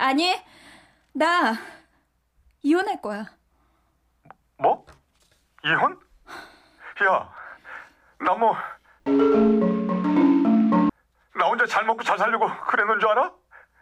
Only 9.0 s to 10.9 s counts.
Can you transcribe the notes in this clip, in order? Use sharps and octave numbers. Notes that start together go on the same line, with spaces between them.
C#4 G#4
A4
A3 G#4
F#3
F#3
D4
C#4 E4
A3
F#3 D4